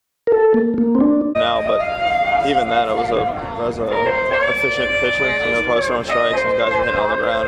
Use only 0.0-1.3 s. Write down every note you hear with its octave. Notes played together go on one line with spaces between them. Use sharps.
A#4
A4
A#3
A#3
C4
D4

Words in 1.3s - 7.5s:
now, but even then I was a I was a efficient pitcher. You know, probably throwing strikes and guys were hitting on the ground.